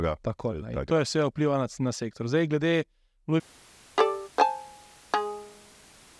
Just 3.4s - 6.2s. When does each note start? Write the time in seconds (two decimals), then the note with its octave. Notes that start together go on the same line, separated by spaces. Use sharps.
3.98 G4 A4 D5
4.38 C5 G#5 A5
5.14 G#3 G#4